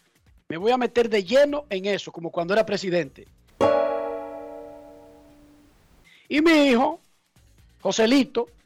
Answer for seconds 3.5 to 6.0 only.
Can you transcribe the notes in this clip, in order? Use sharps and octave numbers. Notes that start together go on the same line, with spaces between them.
D4 A#4 C#5 E5 G#5